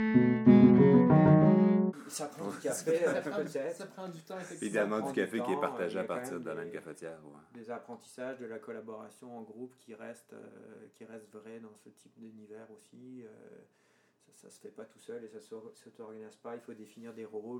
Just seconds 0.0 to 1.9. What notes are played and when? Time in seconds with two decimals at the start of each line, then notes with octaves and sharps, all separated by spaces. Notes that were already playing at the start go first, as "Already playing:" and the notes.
Already playing: A3
0.14 B2
0.46 B2 G#3
0.62 B2
0.78 C#3 F#3
0.93 B3
1.10 D#3 F#3
1.26 D#3
1.41 F#3 G#3